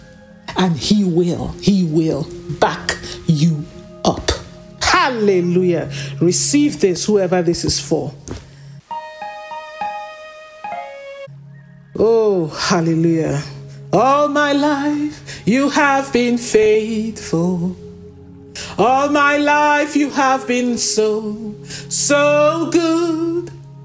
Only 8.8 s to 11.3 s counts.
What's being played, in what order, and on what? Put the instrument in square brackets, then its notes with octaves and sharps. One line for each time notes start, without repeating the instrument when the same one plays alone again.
[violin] D#5 [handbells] A#5
[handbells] G#5
A#5
G#5
G#5
[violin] C#5 [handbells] F5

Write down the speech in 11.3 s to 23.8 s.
Oh, hallelujah. All my life you have been faithful. All my life you have been so, so good.